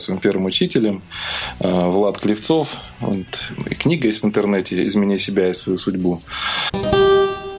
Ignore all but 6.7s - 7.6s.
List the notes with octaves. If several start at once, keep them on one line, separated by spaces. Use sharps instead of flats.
G3
D#4
G4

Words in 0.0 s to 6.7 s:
своим первым учителем, Влад Клевцов. Вот, и книга есть в интернете «Измени себя и свою судьбу».